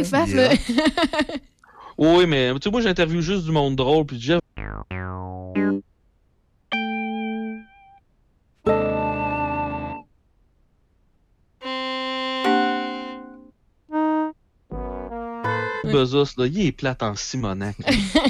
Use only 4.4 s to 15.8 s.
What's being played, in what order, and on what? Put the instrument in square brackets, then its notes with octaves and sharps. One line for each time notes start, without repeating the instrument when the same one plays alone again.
[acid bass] G#1
F#2
[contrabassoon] G2 [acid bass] G#3
[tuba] A3 [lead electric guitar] G5
[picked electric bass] D#2 C3 G#3 [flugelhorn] D4 [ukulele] A4 D#5 [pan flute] A5
[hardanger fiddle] C4
[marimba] A#3 D4 G4 [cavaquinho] F#5
[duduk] D#4
[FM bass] G#1 [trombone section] F#2 B3
[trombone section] A#3
[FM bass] A2 [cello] A4 C5 [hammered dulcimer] B4